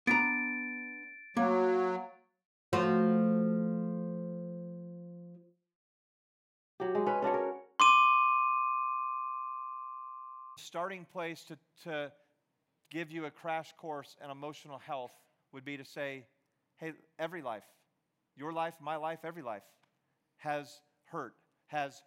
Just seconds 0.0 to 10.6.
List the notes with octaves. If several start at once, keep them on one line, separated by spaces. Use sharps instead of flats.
B3 D4 A#5 A6 D7
F#3 A#3
F3 A3 F#4
F#3 G4
G#3
C#4 B4
C#4 D4 F#4 C#5
A#4
C6 D6 D#7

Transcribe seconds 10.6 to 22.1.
starting place to, to give you a crash course in emotional health would be to say, Hey, every life, your life, my life, every life has hurt, has